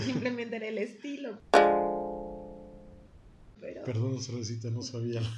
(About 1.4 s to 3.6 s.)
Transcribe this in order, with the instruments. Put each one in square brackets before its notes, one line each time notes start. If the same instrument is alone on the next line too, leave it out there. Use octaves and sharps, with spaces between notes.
[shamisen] D3 F3 G#3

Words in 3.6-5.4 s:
pero... Perdón, cervecita, no sabía.